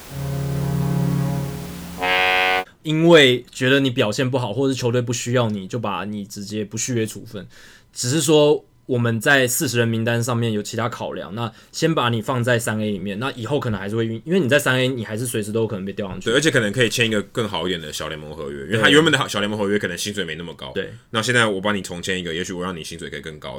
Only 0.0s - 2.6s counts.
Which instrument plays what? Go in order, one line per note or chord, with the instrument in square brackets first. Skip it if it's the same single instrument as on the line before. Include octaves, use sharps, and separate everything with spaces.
[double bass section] D#2 C#3 F3
[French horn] F#2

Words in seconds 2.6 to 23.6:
因为觉得你表现不好，或者是球队不需要你就把你直接不续约处分，只是说。我们在四十人名单上面有其他考量，那先把你放在三 A 里面，那以后可能还是会运，因为你在三 A，你还是随时都有可能被调上去。对，而且可能可以签一个更好一点的小联盟合约，因为他原本的小联盟合约可能薪水没那么高。对，那现在我帮你重签一个，也许我让你薪水可以更高。